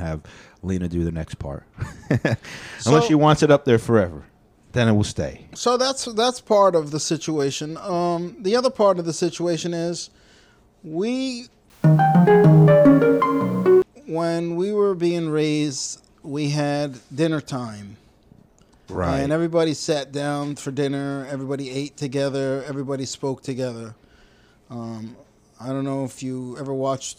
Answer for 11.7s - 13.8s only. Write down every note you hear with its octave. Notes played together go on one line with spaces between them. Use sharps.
D#3
G5
F3
G#4
D#3
D5
C#4
A#4
C6
B1
F#4